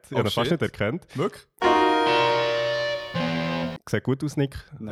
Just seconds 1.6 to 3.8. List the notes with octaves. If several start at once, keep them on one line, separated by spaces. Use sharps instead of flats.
D#4 F4 F#4 A#4
D5 C6
E3 B3 C5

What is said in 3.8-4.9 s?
Sieht gut aus, Nick. Nice.